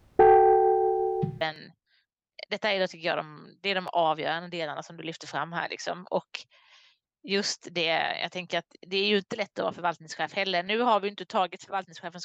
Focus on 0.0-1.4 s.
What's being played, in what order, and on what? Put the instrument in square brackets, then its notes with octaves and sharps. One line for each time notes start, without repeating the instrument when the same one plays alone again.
[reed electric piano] F#4 A4 G5